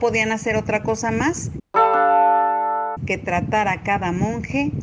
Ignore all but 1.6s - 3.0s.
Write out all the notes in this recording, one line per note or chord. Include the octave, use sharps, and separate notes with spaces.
G3 A4 F5
D4